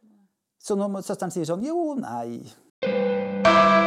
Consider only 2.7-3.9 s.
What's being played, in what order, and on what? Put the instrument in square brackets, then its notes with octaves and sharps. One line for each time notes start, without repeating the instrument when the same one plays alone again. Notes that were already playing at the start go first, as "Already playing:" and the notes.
[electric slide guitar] G3 B4 C5
[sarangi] E4 [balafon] E5 [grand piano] D6 G6